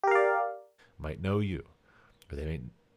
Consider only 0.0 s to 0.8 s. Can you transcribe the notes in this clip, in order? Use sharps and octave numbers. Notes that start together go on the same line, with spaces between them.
G4 A#4 D5 F5